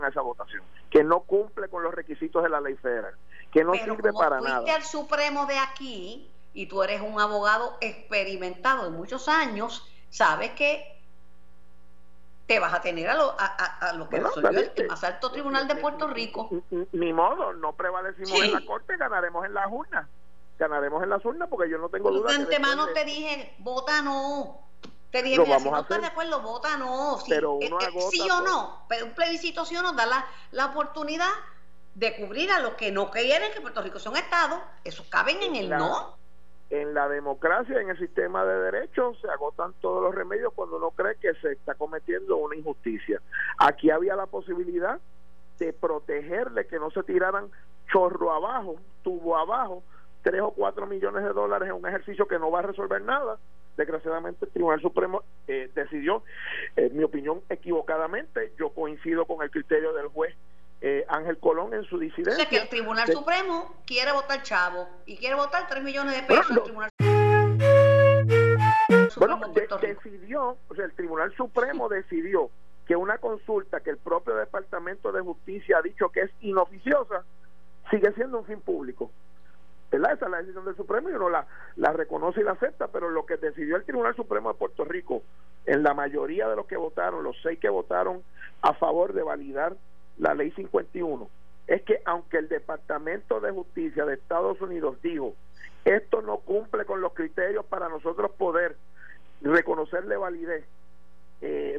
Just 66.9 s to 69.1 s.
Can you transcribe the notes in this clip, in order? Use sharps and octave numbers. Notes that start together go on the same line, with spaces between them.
A2 G#4
C#5
A#4
A5
F#3 A#4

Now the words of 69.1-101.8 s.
Supremo decidió, o sea, el Tribunal Supremo decidió que una consulta que el propio Departamento de Justicia ha dicho que es inoficiosa, sigue siendo un fin público. ¿verdad? Esa es la decisión del Supremo y uno la, la reconoce y la acepta, pero lo que decidió el Tribunal Supremo de Puerto Rico, en la mayoría de los que votaron, los seis que votaron a favor de validar la ley 51, es que aunque el Departamento de Justicia de Estados Unidos dijo esto no cumple con los criterios para nosotros poder reconocerle validez, eh,